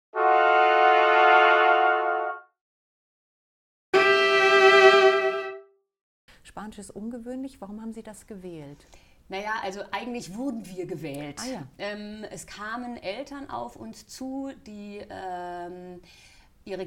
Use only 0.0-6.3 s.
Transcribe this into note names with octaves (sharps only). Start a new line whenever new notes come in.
F4 F#4 A4 D#5 F5 F#5
G4 E5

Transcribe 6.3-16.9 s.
Spanisch ist ungewöhnlich. Warum haben Sie das gewählt? Naja, also eigentlich wurden wir gewählt. Ah, ja. ähm, es kamen Eltern auf uns zu, die ähm, ihre